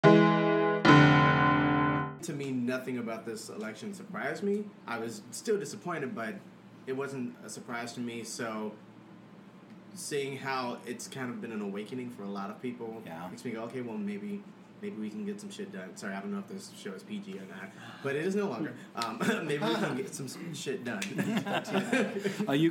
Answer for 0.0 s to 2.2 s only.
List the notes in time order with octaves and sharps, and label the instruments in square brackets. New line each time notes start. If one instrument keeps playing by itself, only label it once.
[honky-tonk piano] E3 G#3
F1 D3